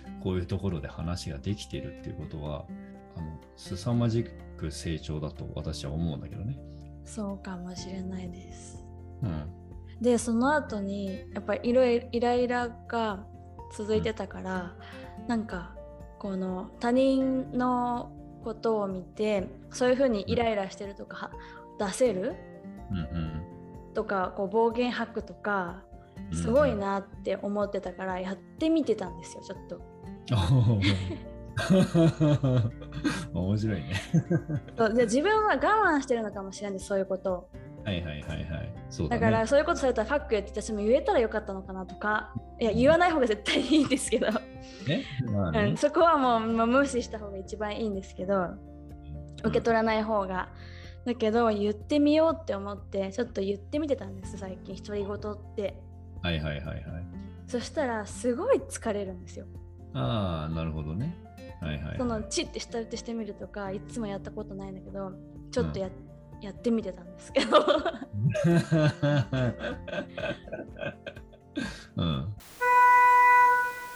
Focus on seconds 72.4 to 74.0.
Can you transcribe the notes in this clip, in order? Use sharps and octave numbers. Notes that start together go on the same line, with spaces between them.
B4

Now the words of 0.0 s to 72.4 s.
こういうところで話ができているっていうことはあの凄まじく成長だと私は思うんだけどね。そうかもしれないです。うん、でその後にやっぱりいろいろイライラが続いてたから、なんかこの他人のことを見てそういうふうにイライラしてるとかは出せる？うんうんとかこう暴言吐くとかすごいなって思ってたからやってみてたんですよちょっと。面白いね。そうで自分は我慢してるのかもしれないそういうこと。を。はいはいはいはい。そうだ,、だね、からそういうことされたらファック言って私も言えたらよかったのかなとか。いや言わない方が絶対いいんですけど、ねまあね。うん、そこはもう、まあ、無視した方が一番いいんですけど。受け取らない方が。だけど言ってみようって思ってちょっと言ってみてたんです最近独り言って。はいはいはいはい。そしたらすごい疲れるんですよ。ああ、なるほどね。はいはい、はい。そのチッて下打ちしてみるとかいつもやったことないんだけどちょっとや,、やってみてたんですけどうん。